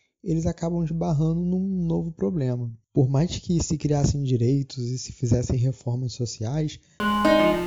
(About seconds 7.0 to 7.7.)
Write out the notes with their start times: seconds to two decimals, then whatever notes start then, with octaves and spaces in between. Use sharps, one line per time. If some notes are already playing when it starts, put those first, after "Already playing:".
Already playing: G#3
7.25 D#4
7.39 F3